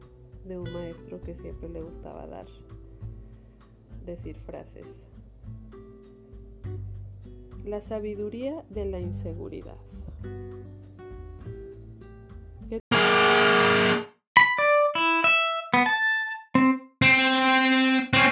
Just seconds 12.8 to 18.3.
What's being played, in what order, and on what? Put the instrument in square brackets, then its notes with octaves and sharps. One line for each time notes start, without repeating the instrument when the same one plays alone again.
[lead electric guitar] A#3 G#4
[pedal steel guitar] B5
D5
E4
E5
B3
A5
C4
[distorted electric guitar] C4
C4 C#4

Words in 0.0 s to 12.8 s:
de un maestro que siempre le gustaba dar, decir frases. La sabiduría de la inseguridad. ¿Qué